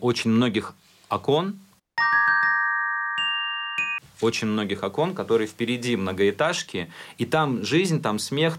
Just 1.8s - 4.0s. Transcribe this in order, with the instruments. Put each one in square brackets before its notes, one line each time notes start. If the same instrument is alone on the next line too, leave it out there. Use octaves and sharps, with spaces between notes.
[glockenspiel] A#5 A#6
D6 G6
G#6
G6
A#6
F7
D#7